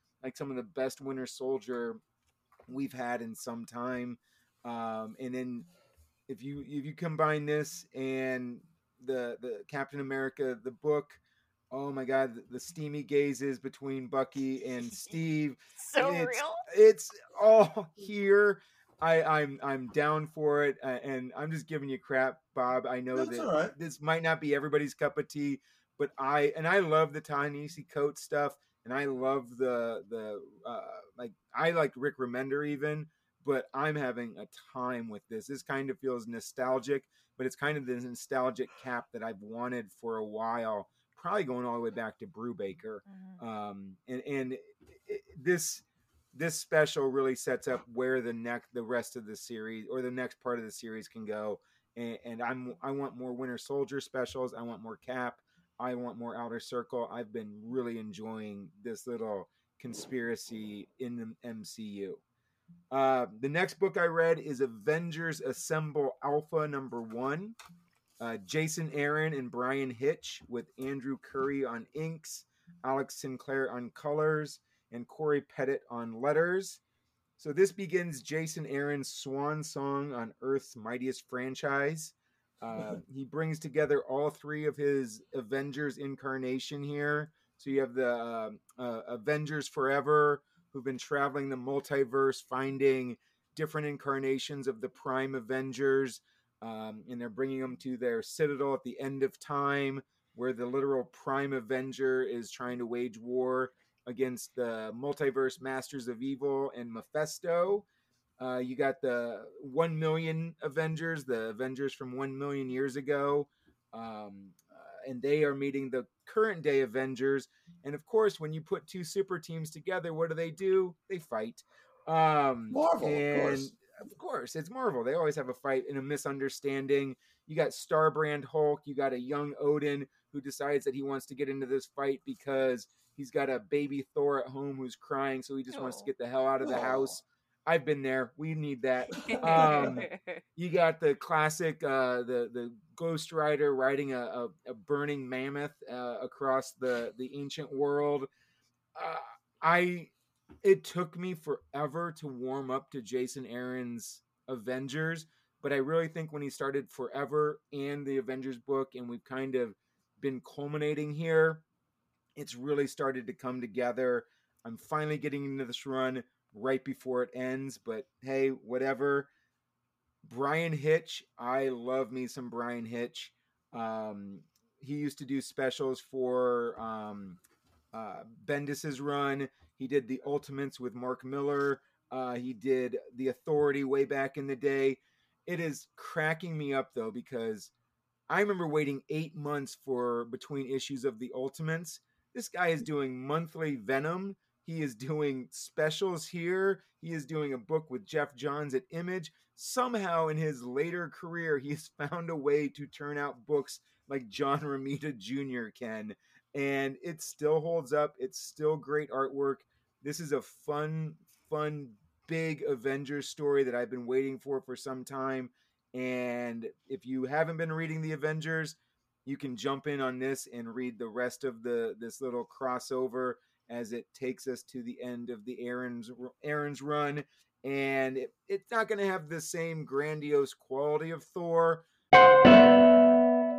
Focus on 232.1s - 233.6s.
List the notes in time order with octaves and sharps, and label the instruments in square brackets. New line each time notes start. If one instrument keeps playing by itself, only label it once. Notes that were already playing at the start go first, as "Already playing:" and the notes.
[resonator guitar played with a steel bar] C5 F#5
[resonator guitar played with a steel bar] B3 [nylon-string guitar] D5 E5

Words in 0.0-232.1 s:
like some of the best Winter Soldier we've had in some time. Um, and then if you if you combine this and the the Captain America the book, oh my God, the, the steamy gazes between Bucky and Steve. So it's, real. It's all here. I, I'm I'm down for it, uh, and I'm just giving you crap, Bob. I know That's that all right. this might not be everybody's cup of tea, but I and I love the Ta-Nehisi Coat stuff, and I love the the uh, like I like Rick Remender even, but I'm having a time with this. This kind of feels nostalgic, but it's kind of the nostalgic cap that I've wanted for a while, probably going all the way back to Brubaker. Mhm. Um, and and it, this this special really sets up where the next the rest of the series or the next part of the series can go. And, and I'm I want more Winter Soldier specials. I want more Cap. I want more Outer Circle. I've been really enjoying this little conspiracy in the MCU. Uh, the next book I read is Avengers Assemble Alpha number one. Uh, Jason Aaron and Bryan Hitch with Andrew Currie on inks, Alex Sinclair on colors, and Cory Petit on letters. So this begins Jason Aaron's swan song on Earth's mightiest franchise. Uh, he brings together all three of his Avengers incarnation here. So you have the uh, uh, Avengers Forever, who've been traveling the multiverse, finding different incarnations of the Prime Avengers, um, and they're bringing them to their citadel at the end of time, where the literal Prime Avenger is trying to wage war against the multiverse Masters of Evil and Mephisto. Uh, you got the 1 million Avengers, the Avengers from 1 million years ago. Um, uh, and they are meeting the current day Avengers. And of course, when you put two super teams together, what do they do? They fight. Um, Marvel, of course. Of course, it's Marvel. They always have a fight and a misunderstanding. You got Starbrand Hulk. You got a young Odin who decides that he wants to get into this fight because he's got a baby Thor at home who's crying, so he just wants to get the hell out of the Aw. house. I've been there. We need that. Um, you got the classic, uh, the the Ghost Rider riding a, a, a burning mammoth uh, across the the ancient world. Uh, I it took me forever to warm up to Jason Aaron's Avengers, but I really think when he started Forever and the Avengers book, and we've kind of been culminating here, it's really started to come together. I'm finally getting into this run right before it ends, but hey, whatever. Bryan Hitch, I love me some Bryan Hitch. Um, he used to do specials for um, uh, Bendis's run. He did the Ultimates with Mark Millar. Uh, he did the Authority way back in the day. It is cracking me up though because I remember waiting eight months for between issues of the Ultimates. This guy is doing monthly Venom. He is doing specials here. He is doing a book with Geoff Johns at Image. Somehow in his later career, he has found a way to turn out books like John Romita Jr. can. and it still holds up. It's still great artwork. This is a fun, fun, big Avengers story that I've been waiting for for some time. And if you haven't been reading the Avengers, you can jump in on this and read the rest of the this little crossover as it takes us to the end of the Aaron's Aaron's run. And it, it's not going to have the same grandiose quality of Thor,